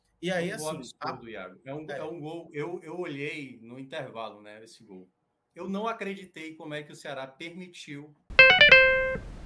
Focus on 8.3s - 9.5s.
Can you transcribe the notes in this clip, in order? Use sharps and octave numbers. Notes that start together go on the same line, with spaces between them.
C5
F#5
D5
C5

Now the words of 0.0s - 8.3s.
E aí, é um assim. Absurdo, a... Iago. É um, é. é um gol. Eu, eu olhei no intervalo, né? Esse gol. Eu não acreditei como é que o Ceará permitiu